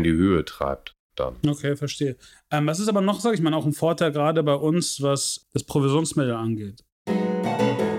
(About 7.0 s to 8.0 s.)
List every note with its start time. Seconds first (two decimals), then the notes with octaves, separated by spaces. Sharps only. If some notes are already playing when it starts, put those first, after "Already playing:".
7.07 F#3 G#3 B3 C4 D#4
7.43 A#2 D#3 F#5 A5
7.59 B2 G#3 C#4 A4 B4 A5
7.79 E2 G#2 E3 B3 F#4 A4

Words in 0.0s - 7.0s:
die Höhe treibt dann. Okay, verstehe. Ähm, was ist aber noch, sage ich mal, auch ein Vorteil gerade bei uns, was das Provisionsmodell angeht?